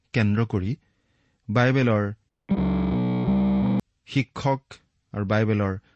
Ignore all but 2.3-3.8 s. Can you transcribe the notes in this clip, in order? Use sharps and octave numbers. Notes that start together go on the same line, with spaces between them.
G3
C#2 F#3
B2
C#2 G3
B2